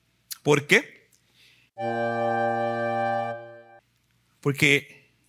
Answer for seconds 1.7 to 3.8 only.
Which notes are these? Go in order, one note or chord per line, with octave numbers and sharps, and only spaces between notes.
A#2 D5 G5